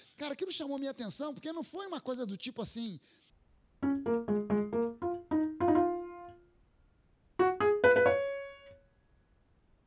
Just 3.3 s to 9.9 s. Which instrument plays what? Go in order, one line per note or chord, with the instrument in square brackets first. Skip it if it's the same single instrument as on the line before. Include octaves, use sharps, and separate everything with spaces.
[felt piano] C#4
A#3
G#3
G#3
A#3
F4
D#4
F4
D#4
F4
F#4
G#4
B4
B4
C#5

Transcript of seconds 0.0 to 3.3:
Cara, aquilo chamou minha atenção, porque não foi uma coisa do tipo assim,